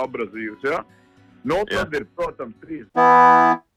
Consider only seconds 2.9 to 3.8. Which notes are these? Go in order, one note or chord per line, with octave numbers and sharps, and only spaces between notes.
E3 B3 E4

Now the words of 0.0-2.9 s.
abrazīvs. Ja? Nu, tad jā. ir, protams, trīs